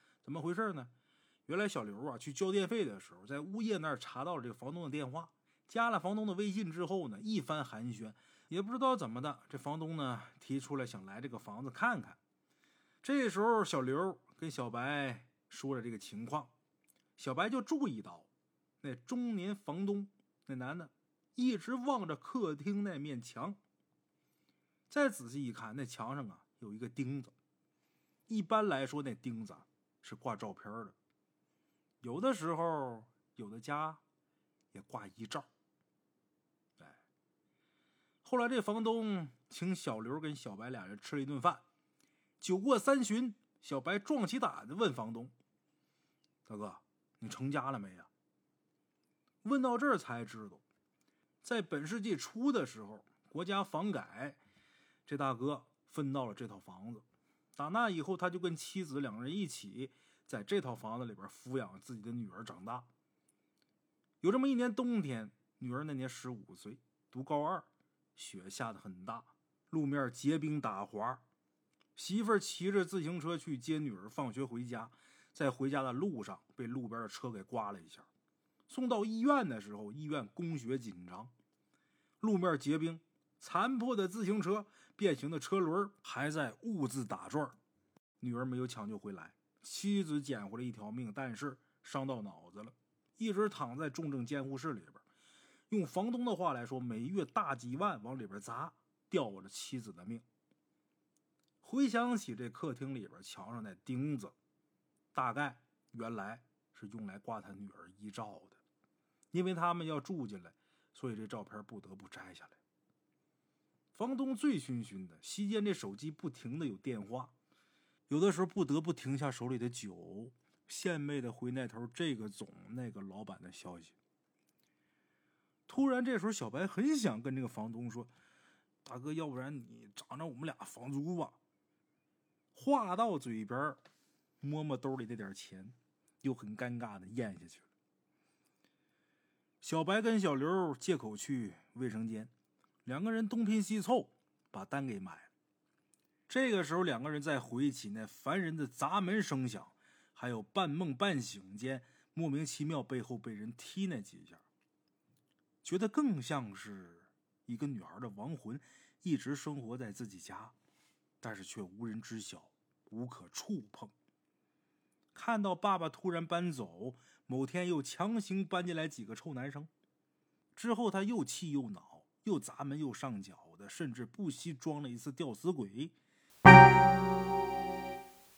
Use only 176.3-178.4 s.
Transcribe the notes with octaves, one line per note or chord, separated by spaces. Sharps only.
C2 F#3 G4 G5 A#5 D7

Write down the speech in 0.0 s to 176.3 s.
怎么回事呢？原来小刘啊去交电费的时候，在物业那儿查到了这个房东的电话，加了房东的微信之后呢，一番寒暄，也不知道怎么的，这房东呢提出来想来这个房子看看。这时候小刘跟小白说了这个情况，小白就注意到那中年房东那男的。”一直望着客厅那面墙。再仔细一看，那墙上啊有一个钉子。一般来说，那钉子是挂照片的。有的时候，有的家也挂遗照。哎，后来这房东请小刘跟小白俩人吃了一顿饭。酒过三巡，小白壮起胆子问房东：“大哥，你成家了没呀？”问到这儿才知道。在本世纪初的时候，国家房改，这大哥分到了这套房子。打那以后，他就跟妻子两个人一起在这套房子里边抚养自己的女儿长大。有这么一年冬天，女儿那年十五岁，读高二，雪下的很大，路面结冰打滑。媳妇儿骑着自行车去接女儿放学回家，在回家的路上被路边的车给刮了一下。送到医院的时候，医院供血紧张。路面结冰，残破的自行车、变形的车轮还在兀自打转。女儿没有抢救回来，妻子捡回了一条命，但是伤到脑子了，一直躺在重症监护室里边。用房东的话来说，每月大几万往里边砸，吊着妻子的命。回想起这客厅里边墙上那钉子，大概原来是用来挂他女儿遗照的，因为他们要住进来。所以这照片不得不摘下来。房东醉醺醺的，席间这手机不停的有电话，有的时候不得不停下手里的酒，献媚的回那头这个总那个老板的消息。突然这时候，小白很想跟这个房东说：“大哥，要不然你涨涨我们俩房租吧。”话到嘴边，摸摸兜里那点钱，又很尴尬的咽下去了。小白跟小刘借口去卫生间，两个人东拼西凑把单给买了。这个时候，两个人在回忆起那烦人的砸门声响，还有半梦半醒间莫名其妙背后被人踢那几下，觉得更像是一个女孩的亡魂一直生活在自己家，但是却无人知晓，无可触碰。看到爸爸突然搬走，某天又强行搬进来几个臭男生，之后他又气又恼，又砸门又上脚的，甚至不惜装了一次吊死鬼。